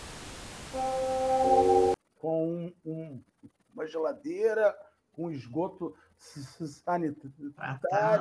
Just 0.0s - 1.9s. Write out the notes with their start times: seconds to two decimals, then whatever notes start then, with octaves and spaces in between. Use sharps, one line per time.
0.74 C4 G5
1.43 F#2